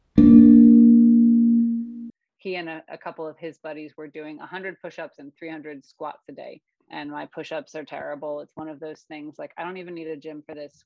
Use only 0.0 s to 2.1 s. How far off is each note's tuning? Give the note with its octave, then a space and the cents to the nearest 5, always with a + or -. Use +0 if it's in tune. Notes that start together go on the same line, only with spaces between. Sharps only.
A#3 +0 D4 -10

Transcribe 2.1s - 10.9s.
he and a, a, couple of his buddies were doing 100 push-ups and 300 squats a day. And my push-ups are terrible. It's one of those things like I don't even need a gym for this.